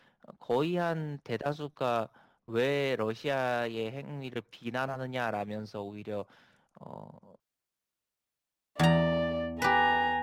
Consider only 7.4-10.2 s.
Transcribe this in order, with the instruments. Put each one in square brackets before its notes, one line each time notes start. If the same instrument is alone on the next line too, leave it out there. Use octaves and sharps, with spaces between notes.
[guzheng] E2 A#5 [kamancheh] D5
[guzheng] G4 B4 [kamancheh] G#5 A#5